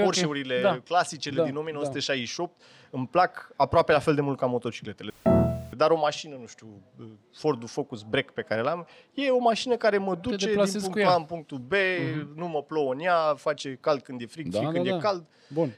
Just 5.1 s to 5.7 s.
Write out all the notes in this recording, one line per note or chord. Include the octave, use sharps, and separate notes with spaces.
E2 B2 F#3 A3 E5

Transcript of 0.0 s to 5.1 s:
Porsche-urile, Da. clasicele Da, din 1968, îmi plac aproape la fel de mult ca motocicletele.